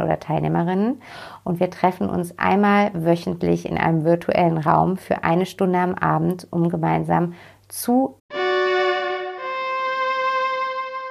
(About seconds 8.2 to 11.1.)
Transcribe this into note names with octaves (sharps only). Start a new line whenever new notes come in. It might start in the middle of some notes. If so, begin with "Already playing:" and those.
F#4 D5
C5